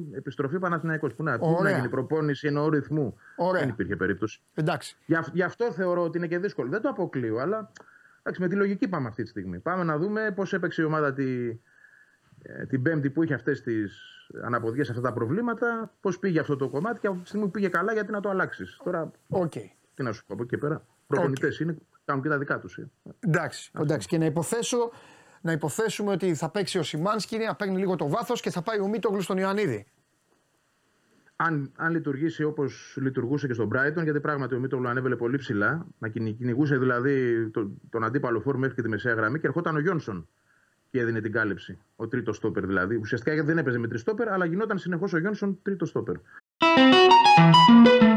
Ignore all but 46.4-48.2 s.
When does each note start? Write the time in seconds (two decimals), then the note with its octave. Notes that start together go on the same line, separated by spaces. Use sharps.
46.62 E4
46.77 C4
46.92 F#4
47.11 A#5
47.25 G#5
47.37 E3
47.54 B5
47.68 A#3
47.86 B4
48.01 A3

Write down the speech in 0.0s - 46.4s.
επιστροφή Παναθηναϊκός. Πού να, πού να Ωραία. γίνει προπόνηση εννοώ ρυθμού. Ωραία. Δεν υπήρχε περίπτωση. Εντάξει. Γι' αυ- Γι' αυτό θεωρώ ότι είναι και δύσκολο. Δεν το αποκλείω, αλλά εντάξει, με τη λογική πάμε αυτή τη στιγμή. Πάμε να δούμε πώς έπαιξε η ομάδα τη, ε, την Πέμπτη που είχε αυτές τις αναποδιές, αυτά τα προβλήματα, πώς πήγε αυτό το κομμάτι και από τη στιγμή που πήγε καλά, γιατί να το αλλάξεις. Τώρα, Οκ. τι να σου πω από εκεί και πέρα. Προπονητές είναι, κάνουν και τα δικά τους. Εντάξει, εντάξει. Και να υποθέσω, να υποθέσουμε ότι θα παίξει ο Σιμάνσκι, να παίρνει λίγο το βάθος και θα πάει ο Μίτογλου στον Ιωαννίδη. Αν, αν λειτουργήσει όπως λειτουργούσε και στον Brighton, γιατί πράγματι ο Μίτογλου ανέβαινε πολύ ψηλά, να κυνη- κυνηγούσε δηλαδή το, τον αντίπαλο φορ μέχρι και τη μεσαία γραμμή και ερχόταν ο Γιόνσον και έδινε την κάλυψη. Ο τρίτος στόπερ δηλαδή. Ουσιαστικά δεν έπαιζε με τρεις στόπερ, αλλά γινόταν συνεχώς ο Γιόνσον τρίτος στόπερ.